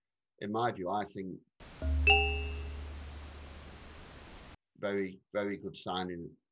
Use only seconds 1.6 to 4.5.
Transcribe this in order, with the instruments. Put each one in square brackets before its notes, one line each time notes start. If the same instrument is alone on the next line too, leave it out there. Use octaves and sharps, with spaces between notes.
[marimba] D2
[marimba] G#4 G5 [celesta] E7 F7